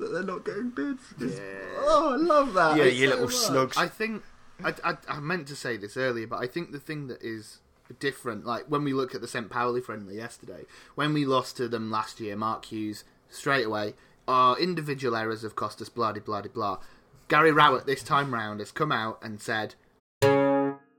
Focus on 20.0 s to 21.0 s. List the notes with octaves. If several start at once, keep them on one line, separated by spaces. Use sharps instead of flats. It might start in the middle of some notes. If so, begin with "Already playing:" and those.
C#3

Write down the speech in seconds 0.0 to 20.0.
That they're not getting bids. Just- Yeah. Oh, I love that. Yeah, It's you so little much. slugs. I think I, I, I meant to say this earlier, but I think the thing that is different, like when we look at the St. Pauli friendly yesterday, when we lost to them last year, Mark Hughes straight away, our individual errors have cost us blah de blah blah. Gary Rowett this time round has come out and said.